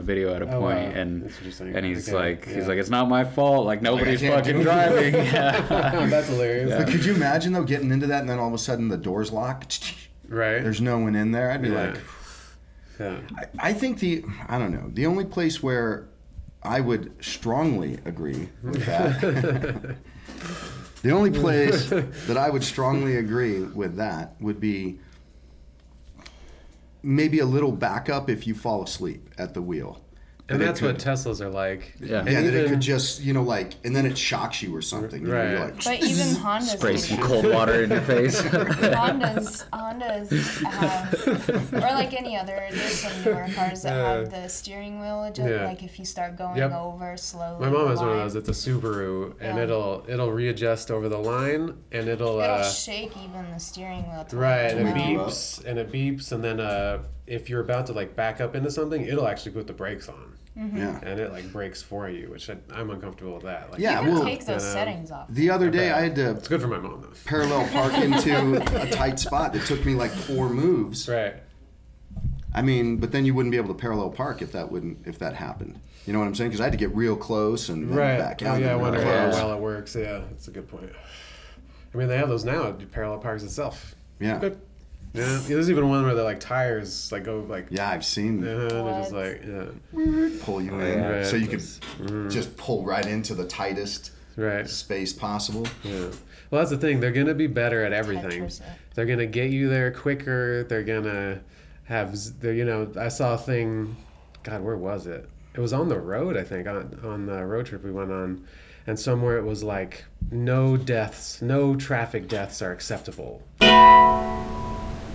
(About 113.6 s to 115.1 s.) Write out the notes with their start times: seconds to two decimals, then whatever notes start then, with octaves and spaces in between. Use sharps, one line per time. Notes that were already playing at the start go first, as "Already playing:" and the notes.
113.61 A3 F#4 B4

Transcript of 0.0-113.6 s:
the video at a Oh, point, wow. and That's what you're saying. and he's Okay, like he's like it's not my fault. Like nobody's can't fucking driving. Yeah. That's hilarious. Yeah. Could you imagine though getting into that and then all of a sudden the door's locked? Right? There's no one in there. I'd be Yeah. like, yeah. I, I think the I don't know the only place where I would strongly agree with that. the only place that I would strongly agree with that would be maybe a little backup if you fall asleep at the wheel. And That it that's what Teslas are like. Yeah. And Yeah, that it even- could just you know like, and then it shocks you or something. You know, you're Right. like, But even Hondas Spray some that. cold water in your face. Hondas, Hondas have, or like any other, there's some newer cars that Uh, have the steering wheel adjust. yeah. Like if you start going Yep. over slowly. My mom has one of those. It's a Subaru, and Yeah. it'll it'll readjust over the line, and it'll, It'll uh, shake even the steering wheel. right, and it beeps, and it beeps, and then uh, if you're about to like back up into something, it'll actually put the brakes on, mm-hmm. yeah. and it like breaks for you, which I, I'm uncomfortable with that. Like, Yeah, Even well, takes those settings off. The other day I had to it's good for my mom though. parallel park into a tight spot that took me like four moves. Right. I mean, but then you wouldn't be able to parallel park if that wouldn't if that happened. You know what I'm saying? Because I had to get real close and Right. back oh out. yeah, I and wonder real how close. well it works. Yeah, that's a good point. I mean, they have those now. Parallel parks itself. Yeah, Good. Yeah. There's even one where the like tires like go like. yeah, I've seen Uh, they're just like yeah. pull you in, yeah. so you could Mm-hmm. just pull right into the tightest Right. space possible. Yeah. Well, that's the thing. They're gonna be better at everything. Tetris it. They're gonna get you there quicker. They're gonna have. z- They're, you know, I saw a thing. God, where was it? It was on the road, I think, on on the road trip we went on, and somewhere it was like no deaths, no traffic deaths are acceptable.